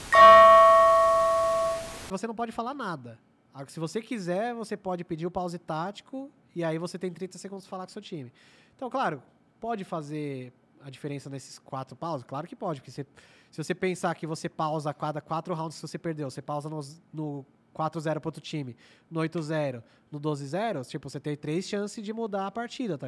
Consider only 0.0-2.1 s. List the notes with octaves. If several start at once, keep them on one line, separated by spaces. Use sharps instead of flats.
E5 C#6 A#6